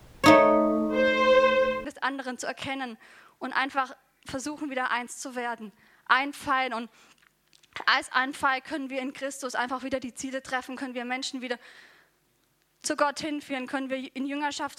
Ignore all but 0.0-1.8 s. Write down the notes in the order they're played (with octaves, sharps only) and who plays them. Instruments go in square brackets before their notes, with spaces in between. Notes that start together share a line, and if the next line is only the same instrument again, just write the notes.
[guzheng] A3 D#4 C#5
[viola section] C5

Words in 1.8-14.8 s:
des anderen zu erkennen und einfach versuchen, wieder eins zu werden. Ein Pfeil und als ein Pfeil können wir in Christus einfach wieder die Ziele treffen, können wir Menschen wieder zu Gott hinführen, können wir in Jüngerschaft